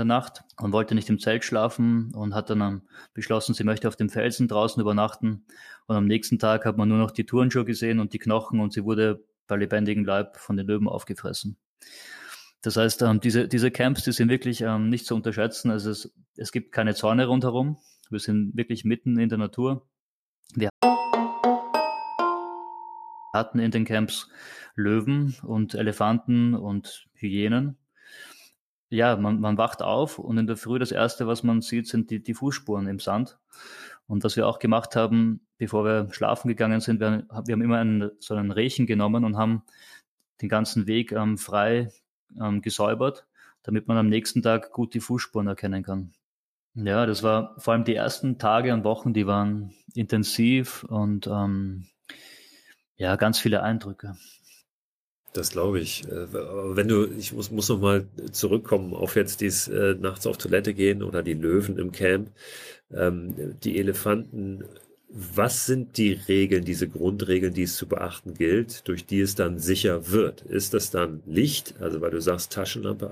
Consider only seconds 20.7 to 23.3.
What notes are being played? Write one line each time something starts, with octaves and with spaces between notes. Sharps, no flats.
B3 A#5
A#3
B3
D#4 A5
F4